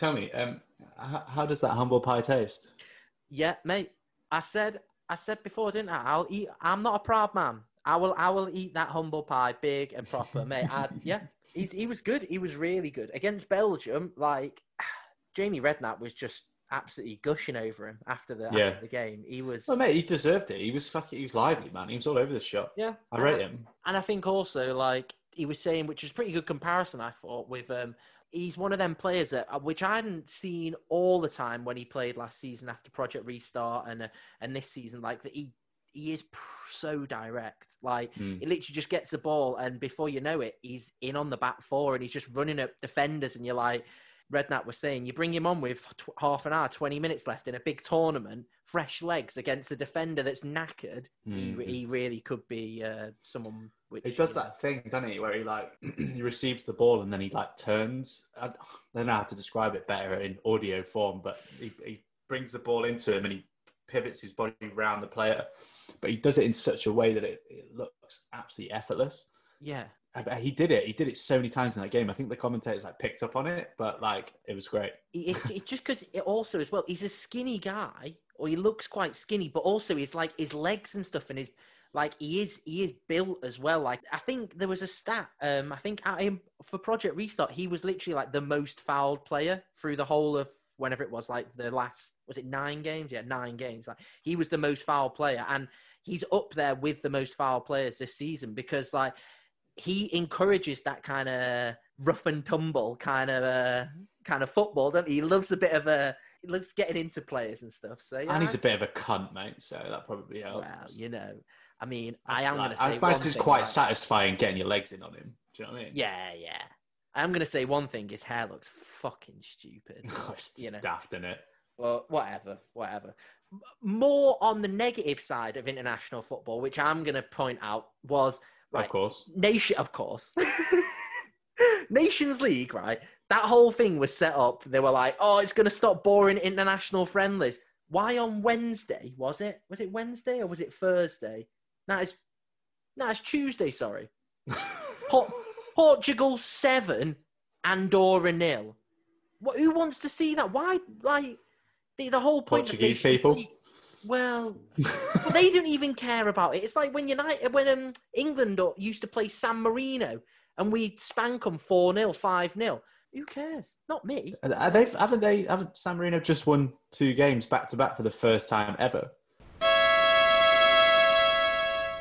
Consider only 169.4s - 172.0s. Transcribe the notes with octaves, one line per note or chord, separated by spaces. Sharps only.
C#5 E5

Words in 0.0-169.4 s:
Tell me. Um, how, how does that humble pie taste? Yeah, mate. I said I said before, didn't I? I'll eat. I'm not a proud man. I will. I will eat that humble pie, big and proper, mate. I, yeah, he's, he was good. He was really good against Belgium. Like Jamie Redknapp was just absolutely gushing over him after the Yeah. after the game. He was. Well, mate, he deserved it. He was fucking. He was lively, man. He was all over the shop. yeah, I rate him. And I think also like he was saying, which is a pretty good comparison, I thought, with um he's one of them players that uh, which I hadn't seen all the time when he played last season after Project Restart and uh, and this season, like that he he is pr- so direct. Like Mm. he literally just gets the ball, and before you know it, he's in on the back four, and he's just running up defenders, and you're like. Redknapp was saying, you bring him on with tw- half an hour, 20 minutes left in a big tournament, fresh legs against a defender that's knackered. He, Mhm. he really could be uh, someone which He does that thing, doesn't he, where he like he receives the ball and then he like turns. I, don't know how to describe it better in audio form, but he, he brings the ball into him and he pivots his body around the player, but he does it in such a way that it, it looks absolutely effortless. Yeah, he did it. He did it so many times in that game. I think the commentators like picked up on it, but like it was great. it, it, it's just because it also as well. He's a skinny guy, or he looks quite skinny, but also he's like his legs and stuff, and his like he is he is built as well. Like I think there was a stat. Um, I think for Project Restart, he was literally like the most fouled player through the whole of whenever it was like the last was it nine games? Yeah, nine games. Like he was the most foul player, and he's up there with the most foul players this season because like he encourages that kind of rough and tumble kind of uh, kind of football, doesn't he? He loves a bit of a he loves getting into players and stuff. So yeah, And he's a bit of a cunt, mate. So that probably helps. well, you know, I mean, I am Like, going to say I one it's quite like- satisfying getting your legs in on him. Do you know what I mean? Yeah, yeah. I'm going to say one thing: his hair looks fucking stupid. Oh, it's You know. daft in it. Well, whatever, whatever. More on the negative side of international football, which I'm going to point out was right, Of course. nation, of course, Nations League, right? That whole thing was set up. They were like, "Oh, it's going to stop boring international friendlies." Why on Wednesday was it? Was it Wednesday or was it Thursday? No, it's Tuesday. Sorry, Por- Portugal seven, Andorra nil. What, who wants to see that? Why, like, the, the whole point Portuguese of people? League- well, they don't even care about it. It's like when United, when um, England used to play San Marino and we'd spank them 4 0, 5 0. Who cares? Not me. Are they, haven't they? Haven't San Marino just won two games back to back for the first time ever?